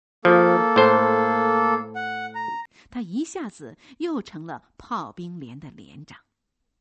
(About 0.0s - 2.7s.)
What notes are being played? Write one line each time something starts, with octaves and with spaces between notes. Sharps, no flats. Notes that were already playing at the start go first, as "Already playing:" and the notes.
F3 A#3 A4
A2 C5
F#5
A#5